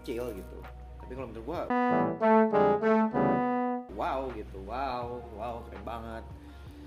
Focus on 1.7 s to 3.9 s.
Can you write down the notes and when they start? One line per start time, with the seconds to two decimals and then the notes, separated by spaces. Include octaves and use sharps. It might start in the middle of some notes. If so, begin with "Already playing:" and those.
Already playing: B3
1.90 A#1 A2 E3 G3
2.21 A3
2.51 F2 D3 G3 G#3
2.82 A3
3.13 D2 C#3 E3 G3 B3